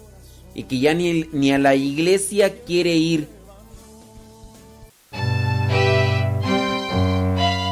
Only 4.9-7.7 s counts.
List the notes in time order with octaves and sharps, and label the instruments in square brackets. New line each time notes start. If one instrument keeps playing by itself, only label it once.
[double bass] G2 B2 [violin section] A5
[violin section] G4 B4 E5
[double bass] G3 C4 [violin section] G5 C6
[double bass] F#2
[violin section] F5 B5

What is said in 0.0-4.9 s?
y que ya ni, ni a la iglesia quiere ir.